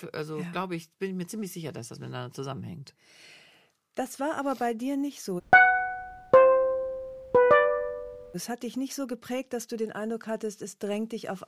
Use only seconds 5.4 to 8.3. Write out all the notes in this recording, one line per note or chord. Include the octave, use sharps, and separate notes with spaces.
F#5
C5
B4
D5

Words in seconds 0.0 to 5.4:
also ja. glaube ich, bin ich mir ziemlich sicher, dass das miteinander zusammenhängt. Das war aber bei dir nicht so.